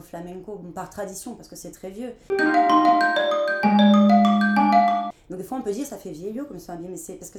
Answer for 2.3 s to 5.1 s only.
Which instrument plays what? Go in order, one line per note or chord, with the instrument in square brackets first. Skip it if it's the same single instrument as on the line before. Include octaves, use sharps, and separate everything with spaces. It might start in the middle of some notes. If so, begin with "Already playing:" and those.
Already playing: [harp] G4
[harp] D#4 [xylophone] G6
[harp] F4
[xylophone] F5
[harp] D#4 [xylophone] C6
[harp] F4
[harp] D#4 [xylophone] F5
[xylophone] G6
D5
D#6
G6
[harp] G#3 [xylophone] G#5
[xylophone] D5
D#6
F5
D6
G6
[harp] D4 [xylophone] G#5
[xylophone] F5
D6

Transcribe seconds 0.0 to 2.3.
au flamenco bon, par tradition, parce que c'est très vieux.